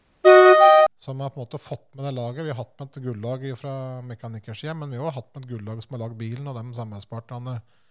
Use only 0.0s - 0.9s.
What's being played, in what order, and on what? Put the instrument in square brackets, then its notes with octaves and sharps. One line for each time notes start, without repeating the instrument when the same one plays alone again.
[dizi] F#4 [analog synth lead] D#5
[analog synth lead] D#5
[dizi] G5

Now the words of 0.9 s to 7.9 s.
som har på en måte fått med det laget. Vi har hatt med et gullag fra mekanikersida, men vi har også hatt med et gullag som har lagd bilen, og de samarbeidspartnerne